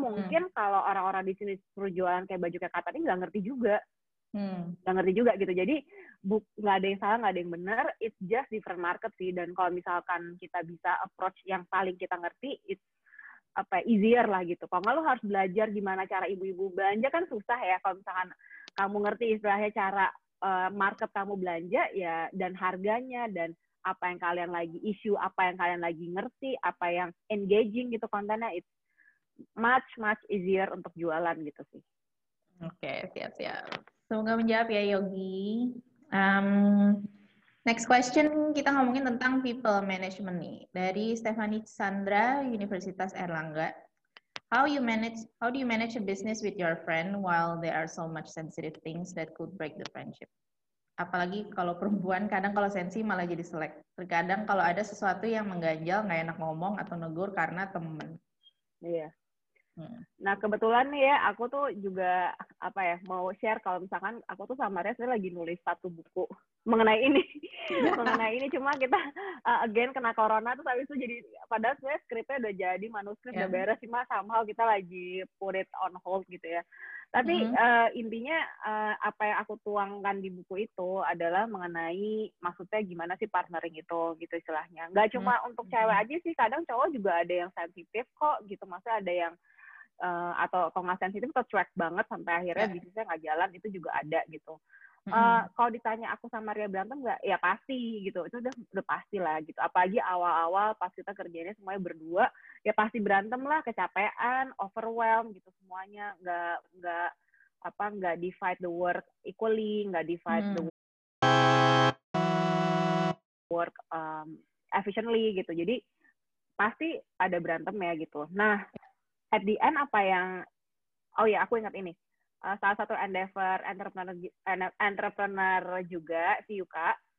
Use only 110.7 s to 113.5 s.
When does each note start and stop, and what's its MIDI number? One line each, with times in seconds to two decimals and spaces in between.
111.22 111.90 48
111.22 111.90 64
111.22 111.90 68
111.22 111.90 79
111.22 111.90 85
112.14 113.11 52
112.14 113.11 54